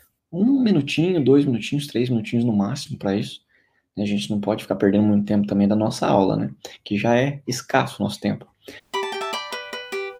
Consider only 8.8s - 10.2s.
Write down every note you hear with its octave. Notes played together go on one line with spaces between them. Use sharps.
G4 B5
A5
G4 G5
E5 A5
D5 G5 B5
B4
B4
G4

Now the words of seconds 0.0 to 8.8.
Um minutinho, dois minutinhos, três minutinhos no máximo para isso. A gente não pode ficar perdendo muito tempo também da nossa aula, né? Que já é escasso o nosso tempo.